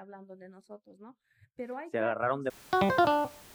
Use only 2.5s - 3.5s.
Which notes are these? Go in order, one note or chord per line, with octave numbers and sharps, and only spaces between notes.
F#4
G3
C5
F4
D4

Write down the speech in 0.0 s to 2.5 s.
hablando de nosotros, ¿no? Pero hay... Se agarraron de